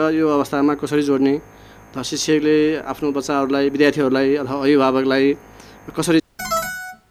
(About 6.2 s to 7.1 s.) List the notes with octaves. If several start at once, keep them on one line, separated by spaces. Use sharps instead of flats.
F#5
C6
E5
B5
F#5